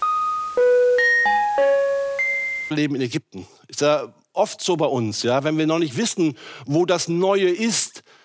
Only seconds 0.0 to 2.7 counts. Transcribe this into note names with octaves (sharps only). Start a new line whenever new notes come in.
D#6
B4
A#6
G#5
C#5
C7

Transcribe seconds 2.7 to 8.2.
Leben in Ägypten. Ist ja oft so bei uns, ja. Wenn wir noch nicht wissen, wo das Neue ist,